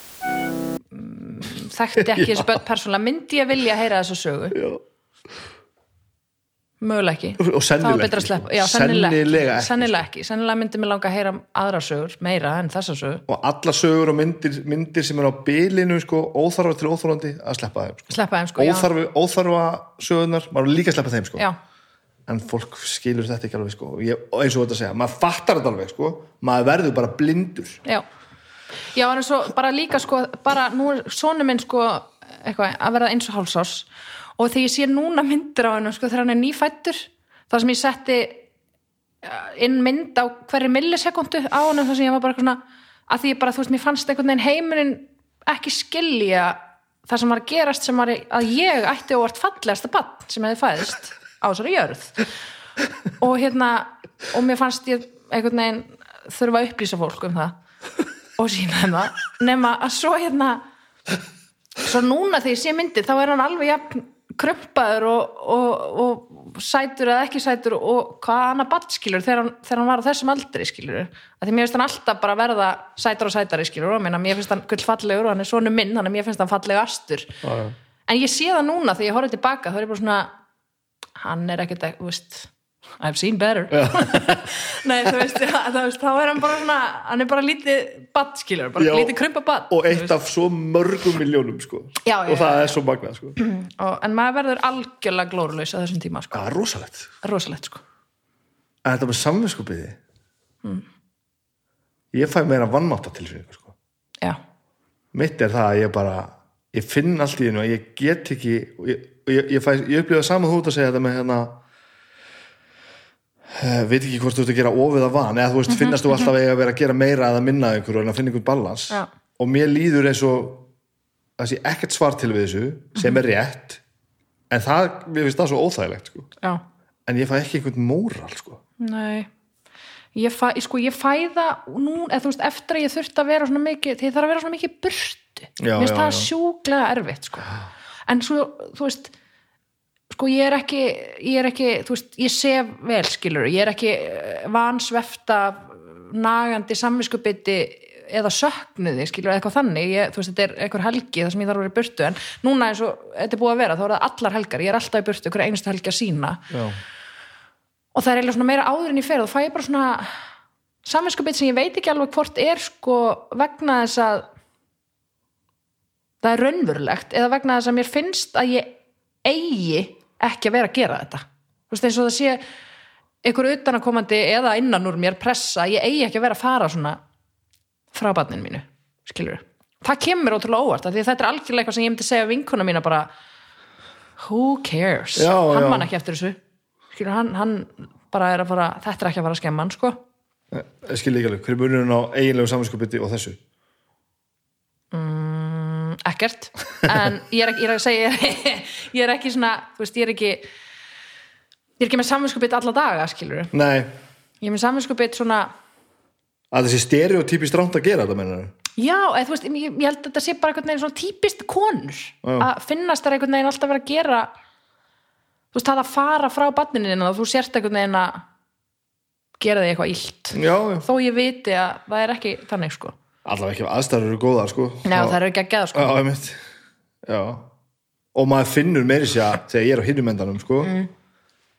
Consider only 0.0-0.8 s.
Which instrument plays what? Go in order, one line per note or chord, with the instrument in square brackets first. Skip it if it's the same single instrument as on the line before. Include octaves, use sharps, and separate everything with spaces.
[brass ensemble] C2 C3 E3 F#5